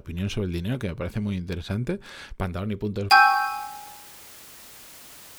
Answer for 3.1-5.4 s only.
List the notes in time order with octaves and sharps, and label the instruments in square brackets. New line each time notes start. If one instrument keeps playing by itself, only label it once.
[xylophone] G5 G#5 C#6 E6 G6